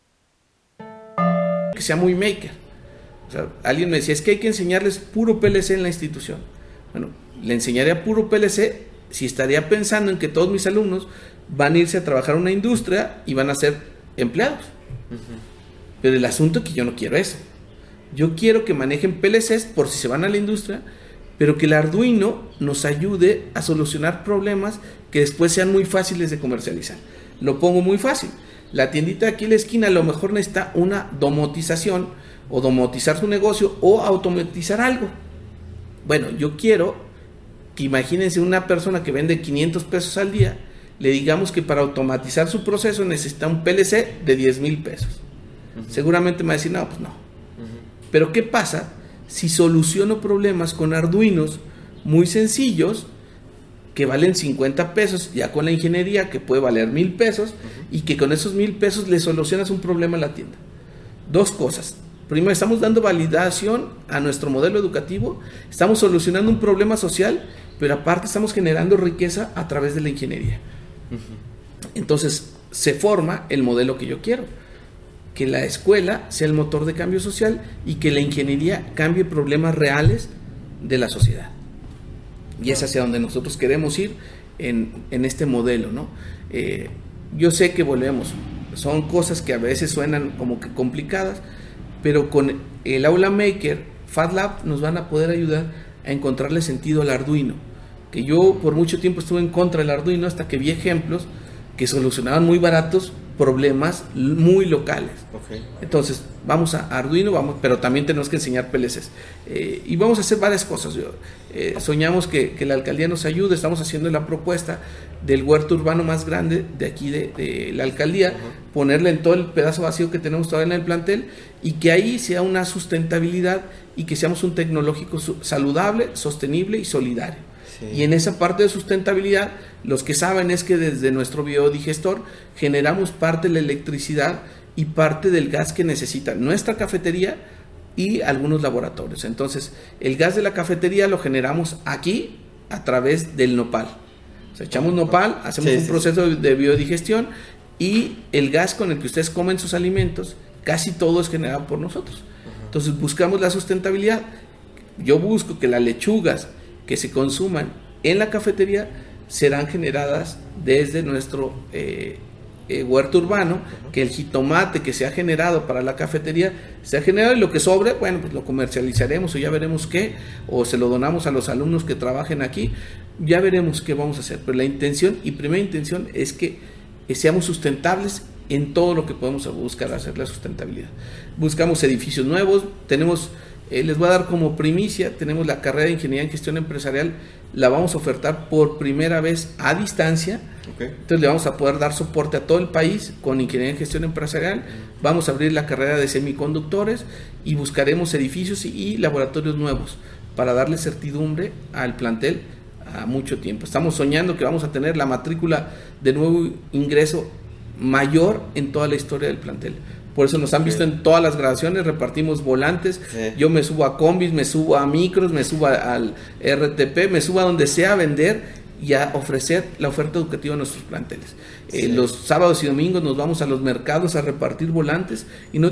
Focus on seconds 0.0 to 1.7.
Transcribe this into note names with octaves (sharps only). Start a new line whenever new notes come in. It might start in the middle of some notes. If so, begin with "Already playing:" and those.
A3
F3 D5 E5 F5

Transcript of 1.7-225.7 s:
Que sea muy maker. alguien me decía, es que hay que enseñarles puro PLC en la institución. Bueno, le enseñaría puro PLC si estaría pensando en que todos mis alumnos van a irse a trabajar a una industria y van a ser empleados. Pero el asunto es que yo no quiero eso. Yo quiero que manejen PLCs por si se van a la industria, pero que el Arduino nos ayude a solucionar problemas que después sean muy fáciles de comercializar. Lo pongo muy fácil. La tiendita de aquí en la esquina a lo mejor necesita una domotización o domotizar su negocio o automatizar algo. Bueno, yo quiero que imagínense una persona que vende 500 pesos al día, le digamos que para automatizar su proceso necesita un PLC de 10 mil pesos. Seguramente me va a decir, no, pues no. Pero ¿qué pasa si soluciono problemas con arduinos muy sencillos que valen 50 pesos, ya con la ingeniería que puede valer mil pesos y que con esos mil pesos le solucionas un problema a la tienda? Dos cosas. Primero, estamos dando validación a nuestro modelo educativo, estamos solucionando un problema social, pero aparte estamos generando riqueza a través de la ingeniería. Entonces, se forma el modelo que yo quiero que la escuela sea el motor de cambio social y que la ingeniería cambie problemas reales de la sociedad. Y es hacia donde nosotros queremos ir en, este modelo, ¿no? Eh, yo sé que volvemos, son cosas que a veces suenan como que complicadas, pero con el aula maker, FatLab nos van a poder ayudar a encontrarle sentido al Arduino. Que yo por mucho tiempo estuve en contra del Arduino hasta que vi ejemplos que solucionaban muy baratos problemas muy locales. Entonces, vamos a Arduino, vamos, pero también tenemos que enseñar PLCs. Eh, y vamos a hacer varias cosas. Eh, soñamos que, la alcaldía nos ayude, estamos haciendo la propuesta del huerto urbano más grande de aquí de, la alcaldía, ponerle en todo el pedazo vacío que tenemos todavía en el plantel y que ahí sea una sustentabilidad y que seamos un tecnológico saludable, sostenible y solidario. Y en esa parte de sustentabilidad, los que saben es que desde nuestro biodigestor generamos parte de la electricidad y parte del gas que necesita nuestra cafetería y algunos laboratorios. Entonces, el gas de la cafetería lo generamos aquí a través del nopal. O sea, echamos nopal, hacemos un proceso de biodigestión y el gas con el que ustedes comen sus alimentos, casi todo es generado por nosotros. Entonces, buscamos la sustentabilidad. Yo busco que las lechugas, que se consuman en la cafetería serán generadas desde nuestro eh, eh, huerto urbano, que el jitomate que se ha generado para la cafetería se ha generado y lo que sobre, bueno, pues lo comercializaremos o ya veremos qué, o se lo donamos a los alumnos que trabajen aquí, ya veremos qué vamos a hacer. Pero la intención y primera intención es que seamos sustentables en todo lo que podemos buscar hacer la sustentabilidad. Buscamos edificios nuevos, tenemos eh, les voy a dar como primicia, tenemos la carrera de Ingeniería en Gestión Empresarial, la vamos a ofertar por primera vez a distancia. Entonces le vamos a poder dar soporte a todo el país con Ingeniería en Gestión Empresarial. Vamos a abrir la carrera de semiconductores y buscaremos edificios y, laboratorios nuevos para darle certidumbre al plantel a mucho tiempo. Estamos soñando que vamos a tener la matrícula de nuevo ingreso mayor en toda la historia del plantel. Por eso nos han visto en todas las grabaciones, repartimos volantes. Yo me subo a combis, me subo a micros, me subo al RTP, me subo a donde sea a vender y a ofrecer la oferta educativa a nuestros planteles. Eh, los sábados y domingos nos vamos a los mercados a repartir volantes y no